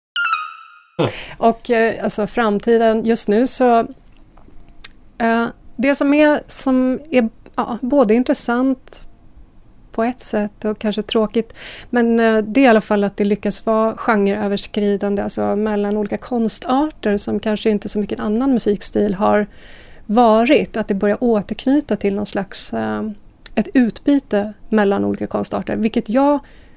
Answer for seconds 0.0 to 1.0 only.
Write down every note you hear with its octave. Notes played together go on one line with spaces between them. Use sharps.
F6
E6
D#6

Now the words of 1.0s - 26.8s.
Och eh, alltså framtiden, just nu så... Eh, det som är, som är ja, både intressant på ett sätt och kanske tråkigt. Men eh, det är i alla fall att det lyckas vara genreöverskridande, alltså mellan olika konstarter som kanske inte så mycket annan musikstil har varit. Att det börjar återknyta till någon slags eh, ett utbyte mellan olika konstarter, vilket jag